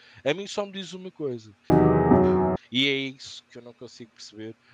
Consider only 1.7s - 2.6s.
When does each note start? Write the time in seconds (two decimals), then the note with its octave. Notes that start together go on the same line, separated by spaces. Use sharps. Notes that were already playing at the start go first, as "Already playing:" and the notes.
Already playing: E2 C3 D#3 F#3 D#4
2.11 F#2 F#3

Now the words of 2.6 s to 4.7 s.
e é isso que eu não consigo perceber,